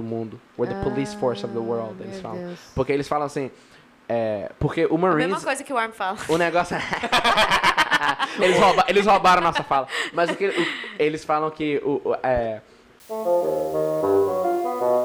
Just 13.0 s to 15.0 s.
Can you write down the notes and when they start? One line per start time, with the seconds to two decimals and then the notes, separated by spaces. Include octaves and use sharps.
13.10 A3
13.25 F3
13.42 D#2
13.73 D#3
14.02 G2
14.27 F#3
14.44 F4
14.65 B3
14.81 B2